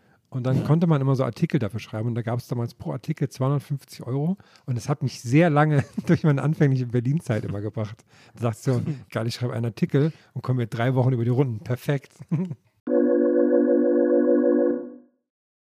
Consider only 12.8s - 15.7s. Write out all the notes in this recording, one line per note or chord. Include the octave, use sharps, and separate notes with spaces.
B3 D4 F4 B4 C#5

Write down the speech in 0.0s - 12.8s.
Und dann konnte man immer so Artikel dafür schreiben. Und da gab es damals pro Artikel 250 Euro. Und es hat mich sehr lange durch meine anfängliche Berlin-Zeit immer gebracht. Da sagst du, so, geil, ich schreibe einen Artikel und komme mir drei Wochen über die Runden. Perfekt.